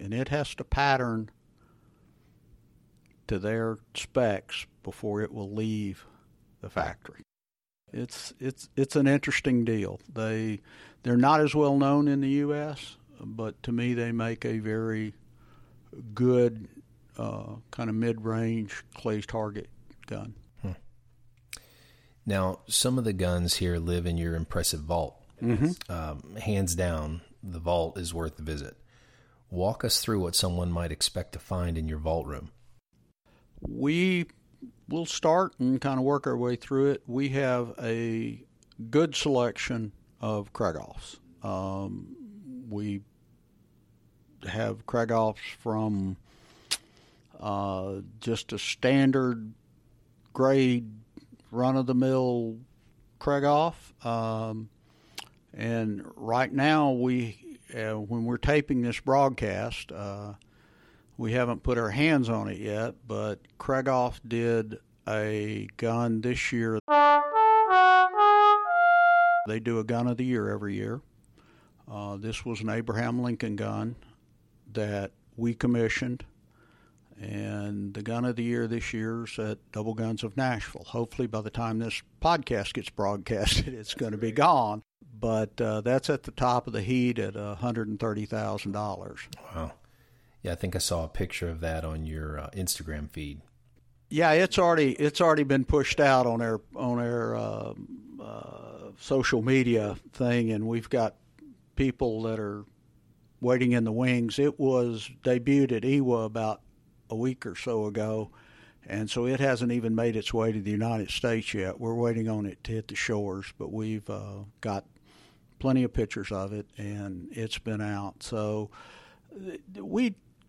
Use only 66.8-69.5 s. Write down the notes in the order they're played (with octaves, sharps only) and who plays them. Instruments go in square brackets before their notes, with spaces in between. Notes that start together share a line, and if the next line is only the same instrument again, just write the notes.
[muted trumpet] D4
A4
F#4
G#4
F5